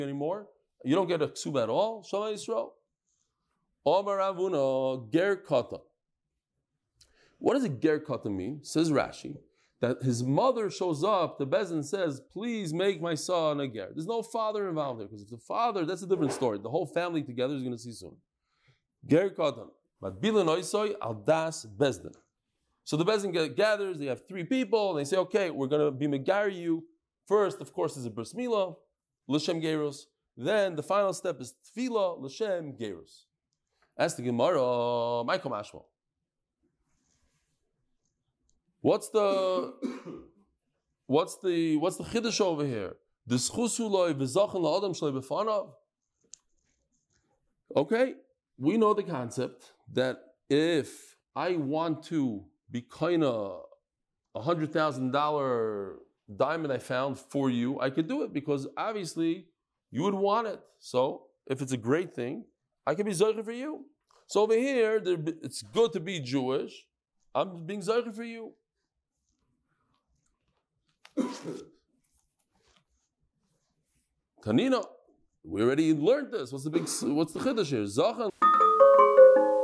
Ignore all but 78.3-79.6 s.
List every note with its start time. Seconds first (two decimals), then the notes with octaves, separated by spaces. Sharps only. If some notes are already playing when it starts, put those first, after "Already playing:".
78.42 E4 D#6
78.54 E6
78.60 A4 D#6
78.80 C#5 C#6
78.94 C#6
78.99 G#4 C6
79.17 C5
79.36 D#4